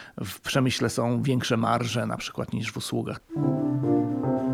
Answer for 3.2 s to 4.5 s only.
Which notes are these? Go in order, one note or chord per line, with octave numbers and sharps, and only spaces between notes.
E4
D3
C3
D4
A#2 D4
C4
C3
C4